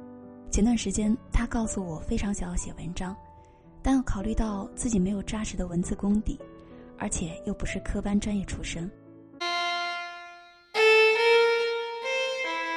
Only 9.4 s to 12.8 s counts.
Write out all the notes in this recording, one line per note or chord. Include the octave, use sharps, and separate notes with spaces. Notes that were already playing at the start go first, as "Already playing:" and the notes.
Already playing: F4
A4
A#4
C5
E4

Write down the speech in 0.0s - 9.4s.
前段时间，他告诉我非常想要写文章，但又考虑到自己没有扎实的文字功底，而且又不是科班专业出身。